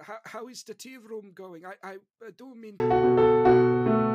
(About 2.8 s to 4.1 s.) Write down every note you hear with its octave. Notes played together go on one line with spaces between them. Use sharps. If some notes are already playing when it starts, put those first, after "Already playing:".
Already playing: B2 A4
F#4
B2
A4
B2 F#4
A3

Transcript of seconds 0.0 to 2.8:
how, how is the tea room going? I, I uh, do mean